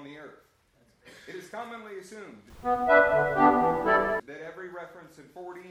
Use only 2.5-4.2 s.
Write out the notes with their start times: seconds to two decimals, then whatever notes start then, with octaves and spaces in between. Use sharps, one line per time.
2.64 B3
2.88 D4 B4 E5
3.12 D3
3.36 B3 D4 G4
3.60 E3
3.83 G3 E4 A4 D5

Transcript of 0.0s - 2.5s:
the earth. It is commonly assumed